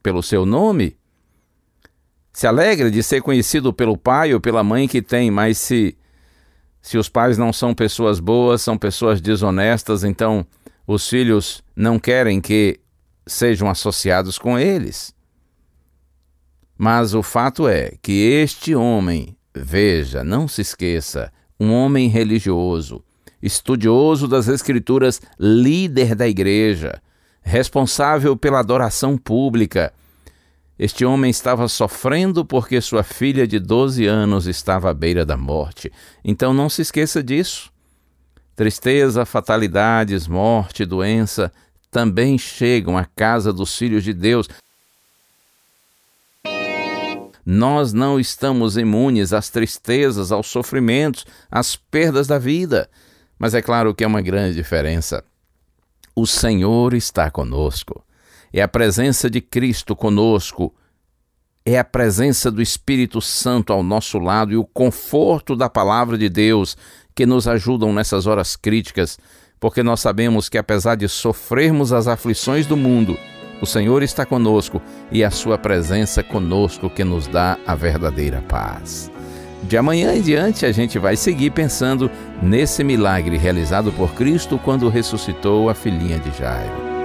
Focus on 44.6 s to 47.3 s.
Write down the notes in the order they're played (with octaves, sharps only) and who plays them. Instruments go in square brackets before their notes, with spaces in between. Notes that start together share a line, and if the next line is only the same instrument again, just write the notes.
[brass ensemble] B1 G2 A#2 [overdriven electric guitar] D#4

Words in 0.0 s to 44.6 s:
pelo seu nome, se alegra de ser conhecido pelo pai ou pela mãe que tem, mas se se os pais não são pessoas boas, são pessoas desonestas, então os filhos não querem que sejam associados com eles. Mas o fato é que este homem, veja, não se esqueça, um homem religioso, estudioso das Escrituras, líder da igreja, responsável pela adoração pública, este homem estava sofrendo porque sua filha de 12 anos estava à beira da morte. Então não se esqueça disso. Tristeza, fatalidades, morte, doença também chegam à casa dos filhos de Deus.